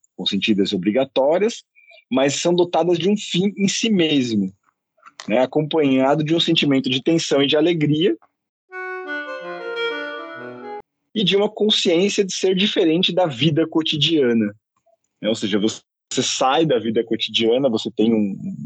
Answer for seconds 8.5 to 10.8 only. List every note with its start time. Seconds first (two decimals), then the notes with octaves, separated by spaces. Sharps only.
8.71 F#4
9.06 D4
9.27 C5
9.43 F3
9.59 A#4
9.75 A#4
9.91 D4
10.18 E4
10.36 B2
10.60 G#4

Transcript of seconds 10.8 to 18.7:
e de uma consciência de ser diferente da vida cotidiana. Né? Ou seja, você você sai da vida cotidiana, você tem um,